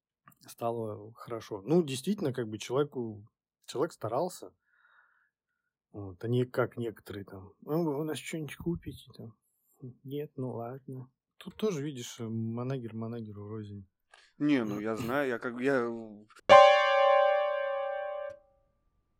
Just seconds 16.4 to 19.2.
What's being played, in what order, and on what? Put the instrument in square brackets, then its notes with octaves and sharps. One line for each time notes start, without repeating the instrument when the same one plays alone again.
[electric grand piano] C#5 D5 G5 C6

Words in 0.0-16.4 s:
стало хорошо. Ну, действительно, как бы человеку человек старался. Вот, а не как некоторые там. «А вы у нас что-нибудь купите там. Нет, ну ладно. Тут тоже, видишь, манагер манагеру рознь. Не, ну я знаю, я как я.